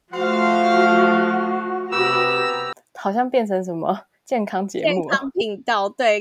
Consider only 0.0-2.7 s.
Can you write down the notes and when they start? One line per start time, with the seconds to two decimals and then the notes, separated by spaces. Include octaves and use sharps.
0.12 F3 A3 F#4 C5 F5
1.91 C3 B3 G4 A#5 E6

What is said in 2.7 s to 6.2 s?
好像变成什么？健康节目、健康频道，对。